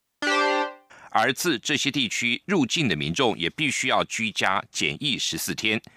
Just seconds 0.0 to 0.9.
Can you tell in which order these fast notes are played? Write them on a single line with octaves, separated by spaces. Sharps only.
D4 G4 C5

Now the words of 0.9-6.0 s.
而自这些地区入境的民众也必须要居家检疫十四天。